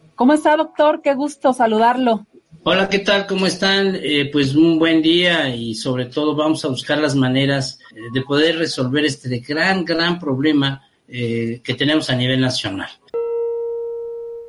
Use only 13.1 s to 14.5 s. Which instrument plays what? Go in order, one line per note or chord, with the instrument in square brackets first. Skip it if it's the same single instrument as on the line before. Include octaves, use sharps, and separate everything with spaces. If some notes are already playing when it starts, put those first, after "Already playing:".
[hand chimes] A#4